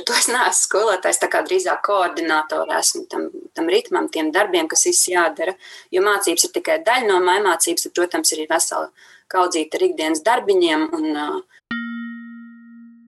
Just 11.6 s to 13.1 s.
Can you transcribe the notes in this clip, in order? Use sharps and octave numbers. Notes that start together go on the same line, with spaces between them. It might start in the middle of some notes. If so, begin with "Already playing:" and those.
A#3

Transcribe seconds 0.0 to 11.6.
ar to es neesmu skolotājs, tā kā drīzāk koordinātori esmu tam, tam ritmam, tiem darbiem, kas viss jādara, jo mācības ir tikai daļa no mācības, tad, protams, ir vesela kaudzīta ar ikdienas darbiņiem un uh,